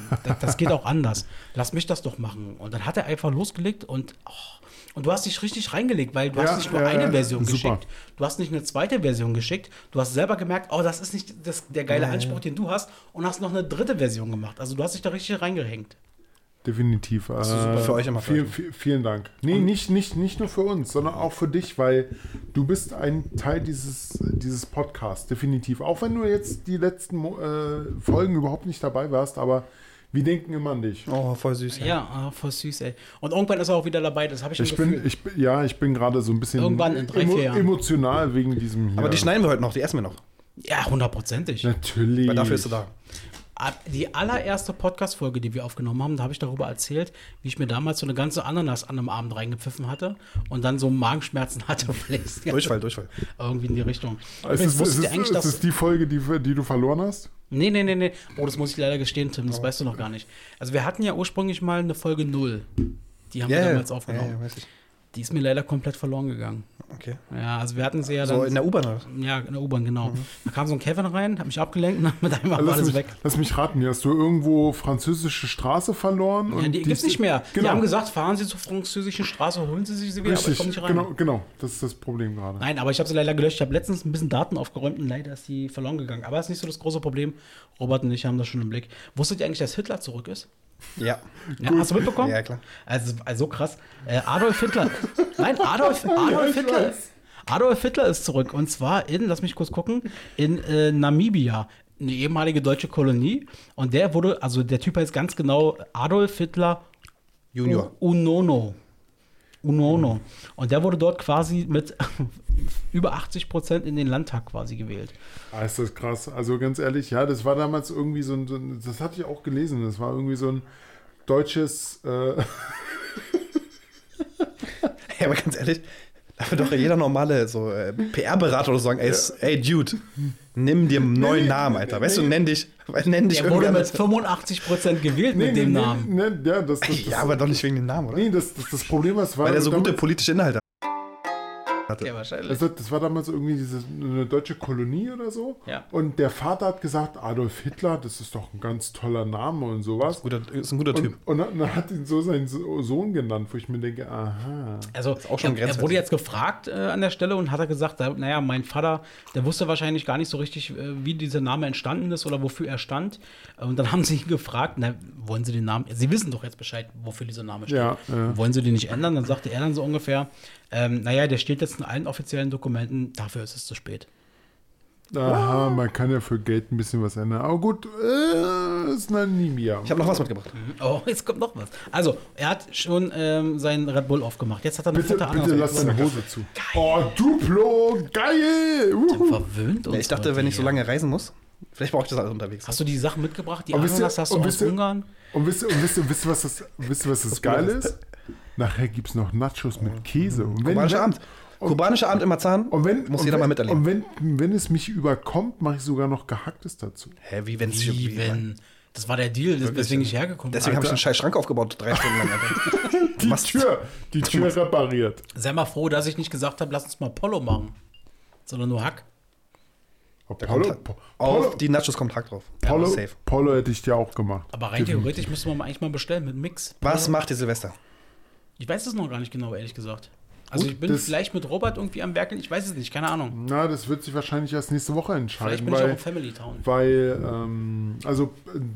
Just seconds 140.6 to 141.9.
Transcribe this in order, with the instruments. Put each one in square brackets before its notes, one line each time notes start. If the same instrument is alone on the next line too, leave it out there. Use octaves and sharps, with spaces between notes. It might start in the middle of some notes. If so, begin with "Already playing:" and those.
[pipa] G3 D4
F3 G#4
F#3 E4 A#4 C5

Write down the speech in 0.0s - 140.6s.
Das, das geht auch anders. Lass mich das doch machen. Und dann hat er einfach losgelegt und, oh, und du hast dich richtig reingelegt, weil du Ja, hast nicht nur ja, eine Version super. geschickt. Du hast nicht eine zweite Version geschickt. Du hast selber gemerkt, oh, das ist nicht das, der geile Anspruch, den du hast. Und hast noch eine dritte Version gemacht. Also du hast dich da richtig reingehängt. Definitiv. Äh, super. Für euch immer, Viel, vielen Dank. Nee, nicht, nicht, nicht nur für uns, sondern auch für dich, weil du bist ein Teil dieses, dieses Podcasts. Definitiv. Auch wenn du jetzt die letzten äh, Folgen überhaupt nicht dabei warst, aber wir denken immer an dich. Oh, voll süß. Ja, ah, voll süß, ey. Und irgendwann ist er auch wieder dabei. Das habe ich, Ich bin, ich bin, ja, ich bin gerade so ein bisschen Irgendwann in drei, vier Jahren. emotional wegen diesem hier. Aber die schneiden wir heute noch, die essen wir noch. ja, hundertprozentig. Natürlich. Weil dafür ist du da. Die allererste Podcast-Folge, die wir aufgenommen haben, da habe ich darüber erzählt, wie ich mir damals so eine ganze Ananas an einem Abend reingepfiffen hatte und dann so Magenschmerzen hatte. Durchfall, Durchfall. Irgendwie in die Richtung. Es Übrigens ist, es ist, eigentlich, es ist die Folge, die, die du verloren hast? Nee, nee, nee, nee. Oh, das muss ich leider gestehen, Tim, das weißt du noch gar nicht. Also, wir hatten ja ursprünglich mal eine Folge 0. Die haben wir damals aufgenommen. Ja, ja, weiß ich. Die ist mir leider komplett verloren gegangen. Okay. Ja, also wir hatten sie ja So dann. in der Mhm. U-Bahn. oder? ja, in der U-Bahn, genau. Da kam so ein Kevin rein, hat mich abgelenkt und mit einmal war Lass alles mich, weg. lass mich raten, hast du irgendwo französische Straße verloren? Ja, die gibt's nicht mehr. Genau. Die haben gesagt, fahren Sie zur französischen Straße, holen Sie sich sie wieder, aber ich Richtig, komme nicht rein. genau, genau. Das ist das Problem gerade. Nein, aber ich habe sie leider gelöscht. Ich habe letztens ein bisschen Daten aufgeräumt und leider ist die verloren gegangen. Aber das ist nicht so das große Problem. Robert und ich haben das schon im Blick. Wusstet ihr eigentlich, dass Hitler zurück ist? Ja. Ja, hast du mitbekommen? Ja, klar. Also, also krass. Äh, Adolf Hitler. Nein, Adolf, Adolf Hitler. Adolf Hitler ist zurück. Und zwar in, lass mich kurz gucken, in äh, Namibia. Eine ehemalige deutsche Kolonie. Und der wurde, also der Typ heißt ganz genau Adolf Hitler Junior. Unono. Unono. Und der wurde dort quasi mit über 80 Prozent in den Landtag quasi gewählt. Ah, ist das krass. Also ganz ehrlich, ja, das war damals irgendwie so ein, so ein das hatte ich auch gelesen, das war irgendwie so ein deutsches, äh, Ja, aber ganz ehrlich, da wird doch jeder normale so äh, PR-Berater oder so sagen, ey, s- ey, Dude, nimm dir einen neuen nee, Namen, Alter. nee, Weißt du, nee. nenn dich, nenn dich Der wurde mit 85 Prozent gewählt nee, mit dem nee, Namen. Nee, nee, ja, das, das, das, Ja, aber doch nicht wegen dem Namen, oder? nee, das, das, das Problem war, es war Weil er so gute damals, politische Inhalte